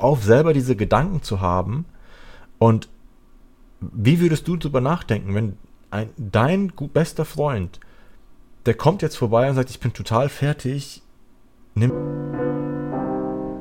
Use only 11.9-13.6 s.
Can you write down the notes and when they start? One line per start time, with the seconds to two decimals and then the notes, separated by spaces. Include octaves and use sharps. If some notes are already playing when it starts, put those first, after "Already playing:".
Already playing: D3 F3 B3
12.33 D3 F3 B3
12.92 C3 D#3 G3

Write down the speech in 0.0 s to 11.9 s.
auf, selber diese Gedanken zu haben. Und wie würdest du darüber nachdenken, wenn ein, dein bester Freund, der kommt jetzt vorbei und sagt, ich bin total fertig, nimm